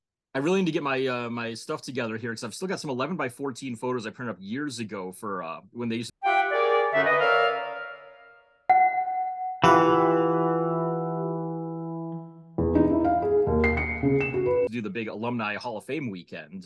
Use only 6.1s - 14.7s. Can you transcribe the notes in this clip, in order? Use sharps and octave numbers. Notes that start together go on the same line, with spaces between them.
F4 G4 E5 F#5 G5
G#4 A#4 C#5 D5
F#2 D3 C#4 D#4 F#4 E5
B4 D#5
A#4 C#5 D5 E5 F5
F#5
E3 F4 G4 F#5
E2
D#4
E4
F5
G#4
D#2
C7
C#7
C#3
E7
F#4
B4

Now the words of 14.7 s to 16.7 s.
to do the big alumni Hall of Fame weekend.